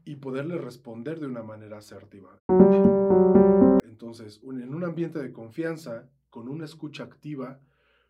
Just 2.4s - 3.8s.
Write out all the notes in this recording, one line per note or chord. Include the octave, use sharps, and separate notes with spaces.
F#3
G3
G3
F#3
G3
C4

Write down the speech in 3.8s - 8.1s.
Entonces, en un ambiente de confianza, con una escucha activa,